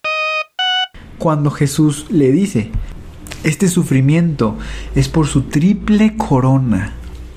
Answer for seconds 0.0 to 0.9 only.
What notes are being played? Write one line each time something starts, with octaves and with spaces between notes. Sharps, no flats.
D#5
F#5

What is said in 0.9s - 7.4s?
cuando Jesús le dice, este sufrimiento es por su triple corona.